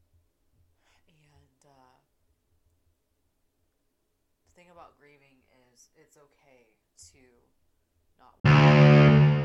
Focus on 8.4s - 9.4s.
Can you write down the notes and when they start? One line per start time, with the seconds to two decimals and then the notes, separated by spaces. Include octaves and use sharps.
8.45 D2